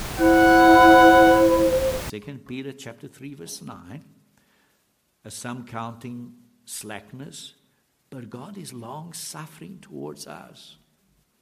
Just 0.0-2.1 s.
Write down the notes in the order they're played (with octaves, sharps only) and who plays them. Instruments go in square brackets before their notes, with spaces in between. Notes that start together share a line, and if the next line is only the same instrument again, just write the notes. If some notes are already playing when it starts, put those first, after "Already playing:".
[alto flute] E4 [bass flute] C5 [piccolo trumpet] F#5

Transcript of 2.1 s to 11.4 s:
2 Peter chapter 3, verse 9 as some counting slackness, but God is long suffering towards us.